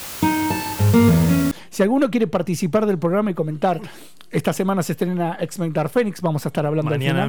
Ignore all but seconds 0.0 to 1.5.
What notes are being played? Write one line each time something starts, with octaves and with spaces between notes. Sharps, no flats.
D#4
A5
G#2
A#3
E2
C#4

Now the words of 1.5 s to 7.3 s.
Si alguno quiere participar del programa y comentar, esta semana se estrena X-Men Dark Phoenix, vamos a estar hablando al Mañana final.